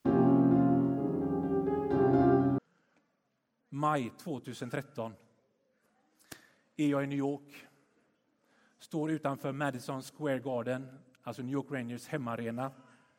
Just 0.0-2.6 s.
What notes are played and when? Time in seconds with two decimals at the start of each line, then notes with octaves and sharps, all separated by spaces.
0.05 C3 F3 A#3 C#4 F4 G4
0.51 F4
0.97 F2 D#3 G3 C#4 G#4
1.21 G4
1.43 G4
1.66 G#4
1.90 C3 G3 C#4 F4 G4
2.13 F4
2.21 G4